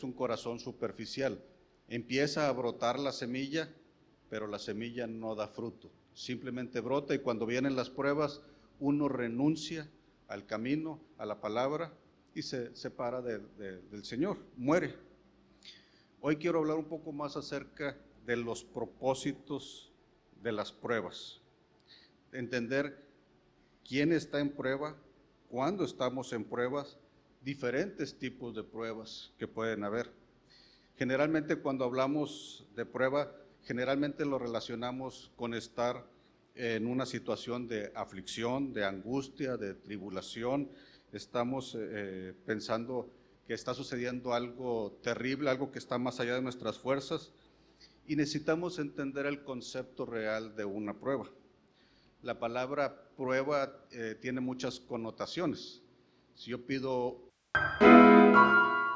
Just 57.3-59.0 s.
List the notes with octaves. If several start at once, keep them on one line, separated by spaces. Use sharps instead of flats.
G6
G#3 B3 E4 F4
B5 C#6 F6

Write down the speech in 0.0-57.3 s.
un corazón superficial. Empieza a brotar la semilla, pero la semilla no da fruto. Simplemente brota y cuando vienen las pruebas, uno renuncia al camino, a la palabra y se separa del Señor, muere. Hoy quiero hablar un poco más acerca de los propósitos de las pruebas, entender quién está en prueba, cuándo estamos en pruebas, diferentes tipos de pruebas que pueden haber. Generalmente cuando hablamos de prueba, generalmente lo relacionamos con estar en una situación de aflicción, de angustia, de tribulación. Estamos eh, pensando que está sucediendo algo terrible, algo que está más allá de nuestras fuerzas, y necesitamos entender el concepto real de una prueba. La palabra prueba eh, tiene muchas connotaciones. Si yo pido